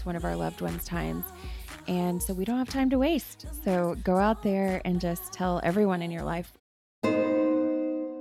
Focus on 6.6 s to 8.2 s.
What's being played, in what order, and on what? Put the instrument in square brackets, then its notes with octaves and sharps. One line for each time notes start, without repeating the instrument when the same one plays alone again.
[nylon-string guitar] B3 D#4 C5